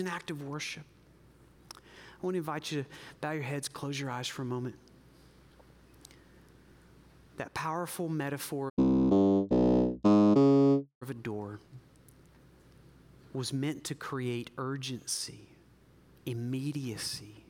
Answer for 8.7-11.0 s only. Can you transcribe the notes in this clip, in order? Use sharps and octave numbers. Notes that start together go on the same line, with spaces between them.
C2
G2
B1
G#2
C#3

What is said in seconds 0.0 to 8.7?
an act of worship. I want to invite you to bow your heads, close your eyes for a moment that powerful metaphor